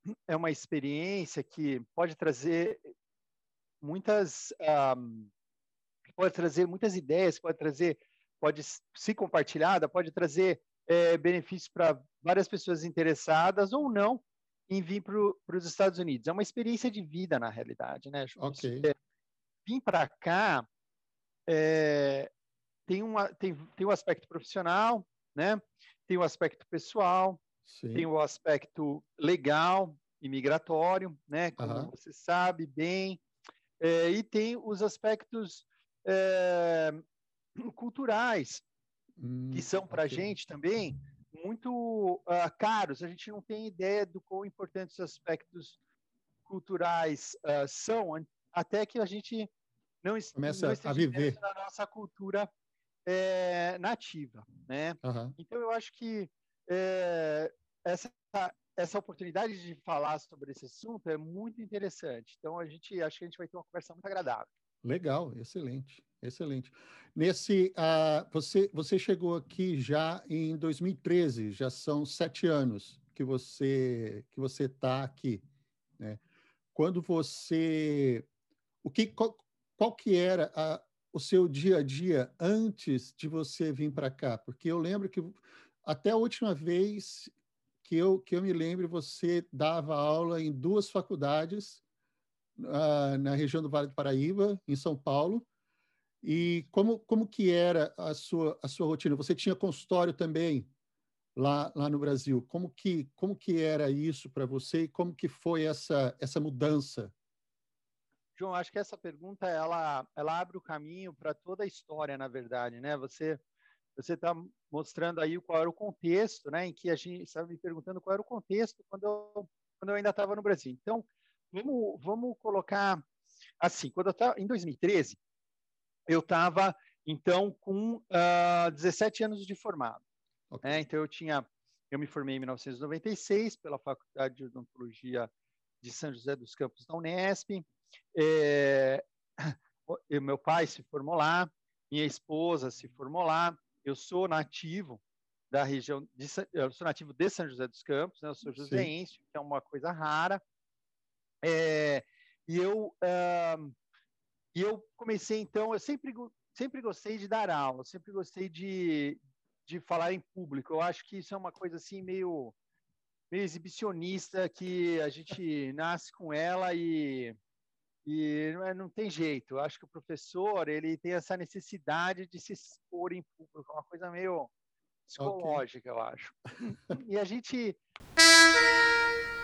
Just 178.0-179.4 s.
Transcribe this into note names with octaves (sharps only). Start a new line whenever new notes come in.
E4
A#4